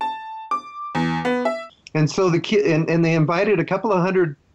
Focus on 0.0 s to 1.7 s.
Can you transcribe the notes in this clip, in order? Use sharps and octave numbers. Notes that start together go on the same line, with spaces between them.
A5
D6
E2
B3
E5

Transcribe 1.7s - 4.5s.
And so the kid, and, and they invited a couple of hundred